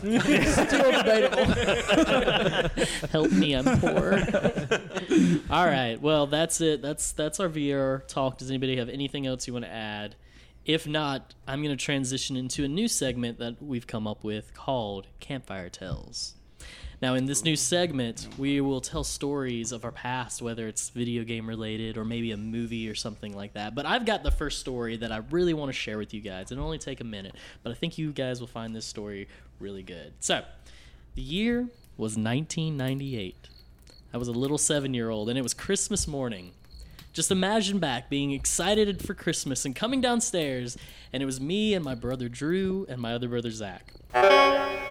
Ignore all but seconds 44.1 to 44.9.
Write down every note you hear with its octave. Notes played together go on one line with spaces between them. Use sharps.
B2
G3
C#4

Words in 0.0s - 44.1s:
Still debatable. help me, I'm poor. All right, well that's it. That's that's our VR talk. Does anybody have anything else you want to add? If not, I'm going to transition into a new segment that we've come up with called Campfire Tales. Now, in this new segment, we will tell stories of our past, whether it's video game related or maybe a movie or something like that. But I've got the first story that I really want to share with you guys. It'll only take a minute, but I think you guys will find this story really good. So, the year was 1998. I was a little seven year old, and it was Christmas morning. Just imagine back being excited for Christmas and coming downstairs, and it was me and my brother Drew and my other brother Zach.